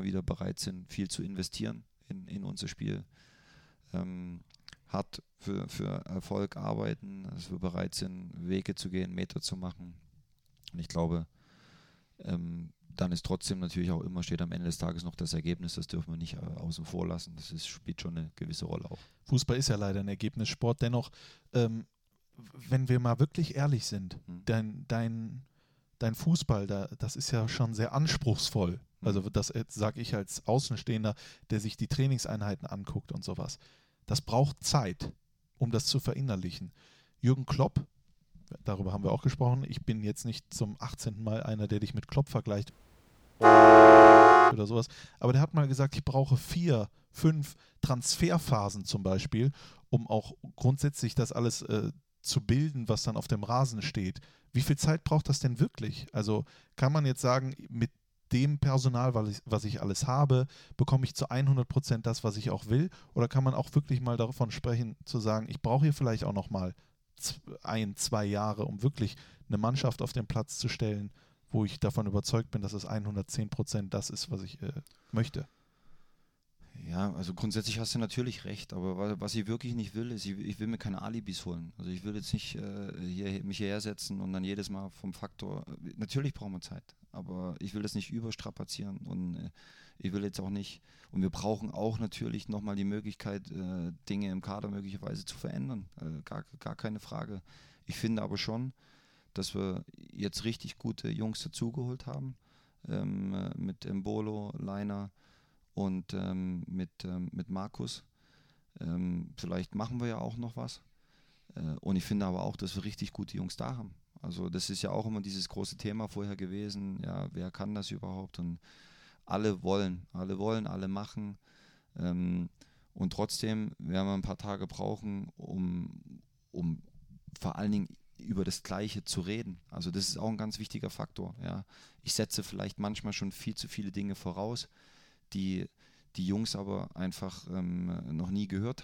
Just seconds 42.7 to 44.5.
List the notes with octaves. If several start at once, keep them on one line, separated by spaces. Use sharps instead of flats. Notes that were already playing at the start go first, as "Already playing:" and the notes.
A2 F4 F#4 G#4